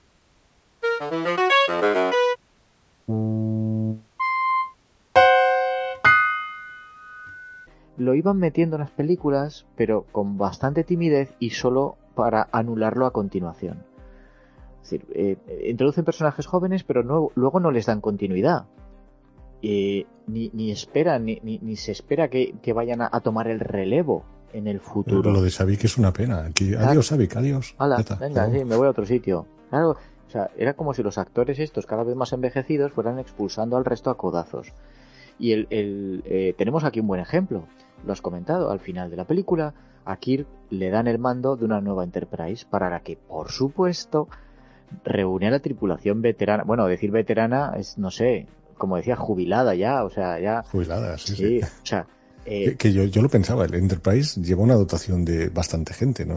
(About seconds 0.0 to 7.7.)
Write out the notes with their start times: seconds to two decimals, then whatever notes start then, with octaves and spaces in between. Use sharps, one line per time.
0.83 A#4
0.99 D3
1.11 E3
1.24 F3
1.38 F#4
1.50 C#5
1.67 F2
1.81 G#2
1.93 F#2
2.11 B4
3.08 A2
4.19 C6
5.16 C5 F#5
6.05 D#6 F#6 C7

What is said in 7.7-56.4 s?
lo iban metiendo en las películas, pero con bastante timidez y solo para anularlo a continuación. Es decir, eh, introducen personajes jóvenes, pero luego no les dan continuidad. ni, ni, esperan, ni, ni, se espera que, vayan a, tomar el relevo en el futuro. lo de Savik es una pena. adiós, Savik, adiós. venga, sí, me voy a otro sitio. Claro, sea, era como si los actores estos, cada vez más envejecidos, fueran expulsando al resto a codazos. Y el, eh, tenemos aquí un buen ejemplo. Lo has comentado, al final de la película, a Kirk le dan el mando de una nueva Enterprise para la que, por supuesto, reúne a la tripulación veterana. Bueno, decir veterana es, no sé, como decía, jubilada ya, o sea, ya. Jubilada, sí, sí. sí. O sea, eh, que, yo, yo lo pensaba, el Enterprise lleva una dotación de bastante gente, no